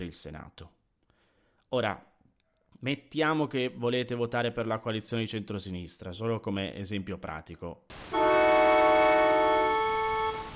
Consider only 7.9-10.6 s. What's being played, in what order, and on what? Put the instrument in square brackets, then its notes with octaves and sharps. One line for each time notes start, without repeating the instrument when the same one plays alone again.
[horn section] D#4 E4 F#4 [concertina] A4 C#6